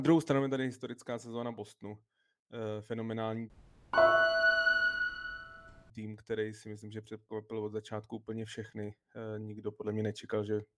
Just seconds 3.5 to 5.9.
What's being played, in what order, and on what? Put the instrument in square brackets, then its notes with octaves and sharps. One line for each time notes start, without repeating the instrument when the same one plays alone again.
[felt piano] E5 C#6 [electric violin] F#6